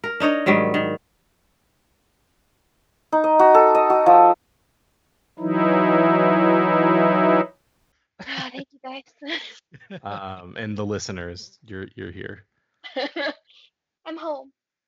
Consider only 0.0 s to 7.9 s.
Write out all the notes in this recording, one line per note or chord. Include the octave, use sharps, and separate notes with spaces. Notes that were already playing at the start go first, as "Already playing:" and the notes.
A#4
D4 D#4 C#5 D#5
G#2 D#3 F#3 G3
D#3
D#4
D#5
F#4
A4
D#5
F#4
F3
E3 F#3 D#4 E4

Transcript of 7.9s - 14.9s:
Ah, Thank you guys. um, and the listeners. You're you're here. I'm home.